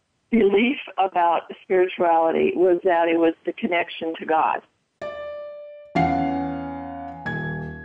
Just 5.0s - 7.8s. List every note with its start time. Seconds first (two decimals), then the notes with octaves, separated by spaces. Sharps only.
5.02 D5
5.95 E2 C#4 F5 F#5 C7
7.26 D#1 G#6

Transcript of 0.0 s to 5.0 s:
belief about spirituality was that it was the connection to God